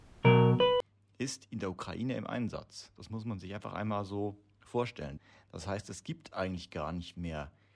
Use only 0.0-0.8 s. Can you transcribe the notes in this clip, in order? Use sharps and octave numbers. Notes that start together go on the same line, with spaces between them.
B2 F#3 A#4
B4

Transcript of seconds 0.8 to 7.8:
ist in der Ukraine im Einsatz. Das muss man sich einfach einmal so vorstellen. Das heißt, es gibt eigentlich gar nicht mehr